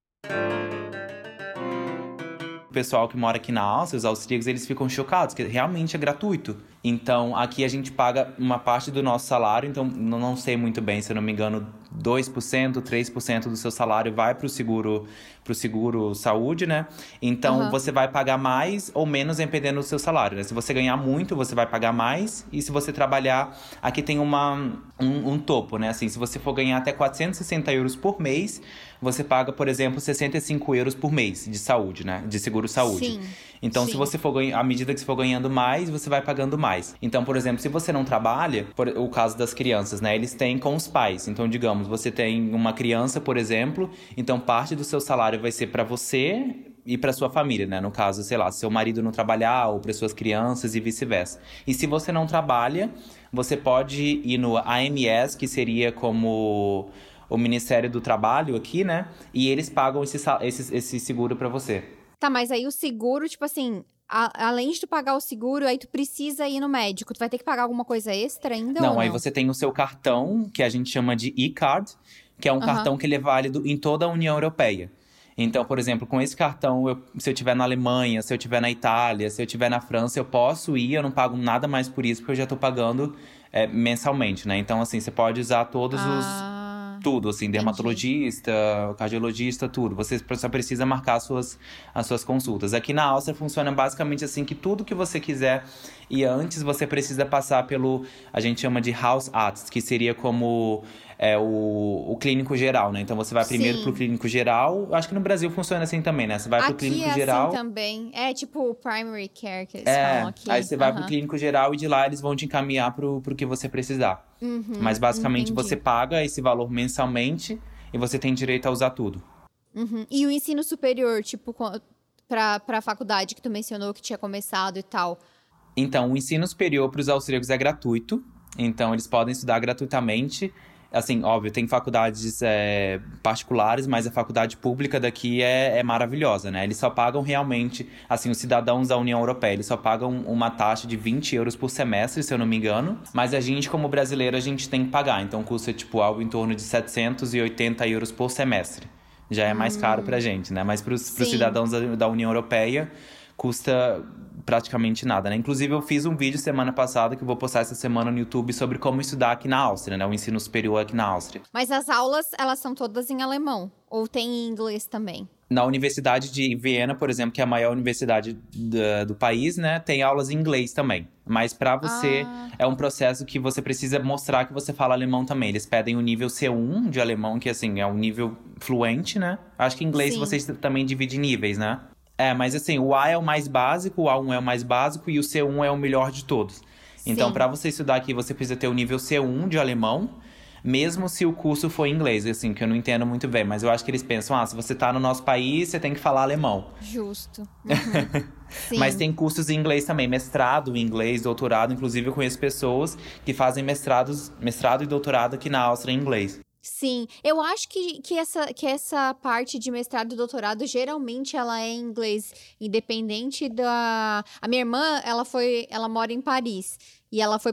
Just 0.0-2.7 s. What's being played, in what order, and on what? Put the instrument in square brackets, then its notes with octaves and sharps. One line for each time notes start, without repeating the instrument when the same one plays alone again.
[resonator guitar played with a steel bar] G#3
[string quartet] G#2 F3 A3 D4 [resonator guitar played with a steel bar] G3
[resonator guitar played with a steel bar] A#3
G#3
G3
G#3
A3
G3
[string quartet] B2 G3 C4 F4 [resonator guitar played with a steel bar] F#3
[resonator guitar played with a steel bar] F3
E3
E3
E3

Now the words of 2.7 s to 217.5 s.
pessoal que mora aqui na Áustria, os austríacos, eles ficam chocados, que realmente é gratuito. Então, aqui a gente paga uma parte do nosso salário, então não sei muito bem, se eu não me engano, 2%, 3% do seu salário vai pro seguro, pro seguro saúde, né? Então, uhum. você vai pagar mais ou menos dependendo do seu salário, né? Se você ganhar muito, você vai pagar mais, e se você trabalhar, aqui tem uma, um, um topo, né? Assim, se você for ganhar até 460 euros por mês, você paga, por exemplo, 65 euros por mês de saúde, né? De seguro saúde. Sim. Então, Sim. se você for à medida que você for ganhando mais, você vai pagando mais. Então, por exemplo, se você não trabalha, por, o caso das crianças, né? Eles têm com os pais. Então, digamos, você tem uma criança, por exemplo, então parte do seu salário vai ser para você e para sua família, né? No caso, sei lá, seu marido não trabalhar ou para suas crianças e vice-versa. E se você não trabalha, você pode ir no AMS, que seria como o Ministério do Trabalho aqui, né? E eles pagam esse, esse, esse seguro para você. Tá, mas aí o seguro, tipo assim, a, além de tu pagar o seguro, aí tu precisa ir no médico. Tu vai ter que pagar alguma coisa extra ainda? Não, não? aí você tem o seu cartão, que a gente chama de e-card, que é um uhum. cartão que ele é válido em toda a União Europeia. Então, por exemplo, com esse cartão, eu, se eu estiver na Alemanha, se eu estiver na Itália, se eu estiver na França, eu posso ir, eu não pago nada mais por isso, porque eu já estou pagando é, mensalmente, né? Então, assim, você pode usar todos ah. os tudo, assim, dermatologista, Entendi. cardiologista, tudo. Você só precisa marcar as suas, as suas consultas. Aqui na Áustria funciona basicamente assim que tudo que você quiser e antes você precisa passar pelo, a gente chama de House Arts, que seria como é, o, o clínico geral, né? Então você vai primeiro Sim. pro clínico geral. Acho que no Brasil funciona assim também, né? Você vai aqui pro clínico é geral. Assim também. É tipo o primary care que eles é, falam aqui. Aí você vai pro clínico geral e de lá eles vão te encaminhar pro, pro que você precisar. Uhum, Mas basicamente entendi. você paga esse valor mensalmente e você tem direito a usar tudo. Uhum. E o ensino superior, tipo, pra, pra faculdade que tu mencionou que tinha começado e tal. Então, o ensino superior para os austríacos é gratuito. Então, eles podem estudar gratuitamente. Assim, óbvio, tem faculdades é, particulares, mas a faculdade pública daqui é, é, maravilhosa, né? Eles só pagam realmente, assim, os cidadãos da União Europeia, eles só pagam uma taxa de 20 euros por semestre, se eu não me engano. Mas a gente, como brasileiro, a gente tem que pagar. Então custa, tipo, algo em torno de 780 euros por semestre. Já é mais hum. caro pra gente, né? Mas pros, pros cidadãos da, da União Europeia, custa praticamente nada, né? Inclusive, eu fiz um vídeo semana passada que eu vou postar essa semana no YouTube sobre como estudar aqui na Áustria, né? O ensino superior aqui na Áustria. Mas as aulas, elas são todas em alemão? Ou tem em inglês também? Na Universidade de Viena, por exemplo, que é a maior universidade do, do país, né? Tem aulas em inglês também. Mas para você, ah. é um processo que você precisa mostrar que você fala alemão também. Eles pedem o nível C1 de alemão, que assim, é um nível fluente, né? Acho que em inglês Sim. vocês também dividem níveis, né? É, mas assim, o A é o mais básico, o A1 é o mais básico e o C1 é o melhor de todos. Então, para você estudar aqui, você precisa ter o nível C1 de alemão. mesmo se o curso for em inglês, assim, que eu não entendo muito bem, mas eu acho que eles pensam, ah, se você tá no nosso país, você tem que falar alemão. Justo. Uhum. mas tem cursos em inglês também, mestrado em inglês, doutorado, inclusive eu conheço pessoas que fazem mestrados, mestrado e doutorado aqui na Áustria em inglês. Sim, eu acho que, que, essa, que essa parte de mestrado e doutorado geralmente ela é em inglês, independente da. A minha irmã, ela foi, ela mora em Paris e ela foi